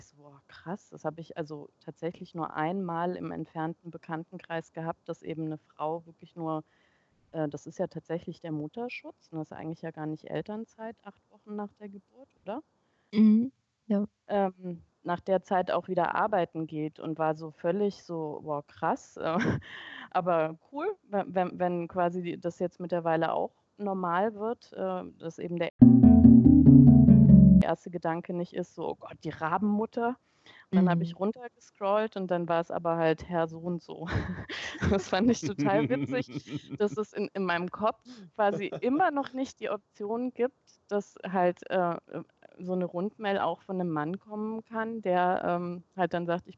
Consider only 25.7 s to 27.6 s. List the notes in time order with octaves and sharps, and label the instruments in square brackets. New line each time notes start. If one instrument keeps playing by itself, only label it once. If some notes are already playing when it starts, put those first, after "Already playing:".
[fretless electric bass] B2 A#3 C4
E2 A3 B3
B2 A#3 C4
D#2 C4 D4
C#3 B3 C#4
D#2 A3 B3
C#3 G3 A3
C#2 F#3 G#3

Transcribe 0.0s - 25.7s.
ich so, boah, krass, das habe ich also tatsächlich nur einmal im entfernten Bekanntenkreis gehabt, dass eben eine Frau wirklich nur, äh, das ist ja tatsächlich der Mutterschutz, und das ist eigentlich ja gar nicht Elternzeit, acht Wochen nach der Geburt, oder? Mhm. Ja. Ähm, nach der Zeit auch wieder arbeiten geht und war so völlig so, wow, krass. Aber cool, wenn, wenn quasi das jetzt mittlerweile auch normal wird, äh, dass eben der